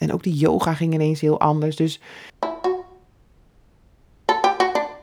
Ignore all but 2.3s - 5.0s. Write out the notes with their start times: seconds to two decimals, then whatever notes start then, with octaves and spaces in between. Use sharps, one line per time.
2.43 E4
2.64 F#4
4.29 A4
4.44 G4
4.60 F#4
4.75 D4